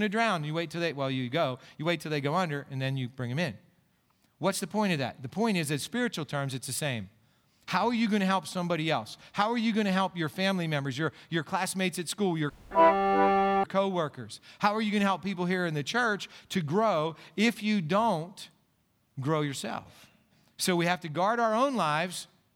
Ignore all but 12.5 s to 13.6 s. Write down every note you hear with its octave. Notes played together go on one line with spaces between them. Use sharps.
G3 E4 B4 E5 B5
D4 B4 G5